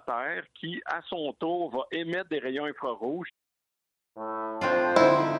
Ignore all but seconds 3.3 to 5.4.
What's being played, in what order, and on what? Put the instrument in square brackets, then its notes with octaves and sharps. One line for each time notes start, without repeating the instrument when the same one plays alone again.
[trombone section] A2 A3
[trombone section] F2 C5 [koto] C4 D4 F4
[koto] D3 D#4 [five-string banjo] E4